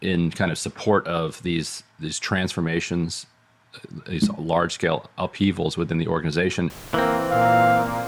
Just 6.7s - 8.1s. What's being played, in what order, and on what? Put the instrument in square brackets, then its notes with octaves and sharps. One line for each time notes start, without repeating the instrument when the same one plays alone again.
[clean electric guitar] E3 C4 [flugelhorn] A#3
[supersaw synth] A#2 A#3 [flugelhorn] F5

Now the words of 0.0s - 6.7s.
in kind of support of these these transformations, uh, these large scale upheavals within the organization.